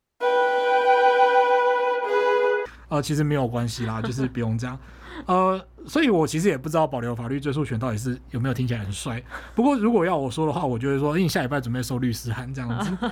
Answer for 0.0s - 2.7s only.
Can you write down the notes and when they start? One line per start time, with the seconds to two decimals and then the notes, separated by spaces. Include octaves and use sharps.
0.21 B4 G5
2.05 G#4 B4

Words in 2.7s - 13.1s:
呃，其实没有关系啦，就是不用这样。呃，所以我其实也不知道保留法律追诉权到底是有没有听起来很帅。不过如果要我说的话，我就会说，你下礼拜准备收律师函这样子，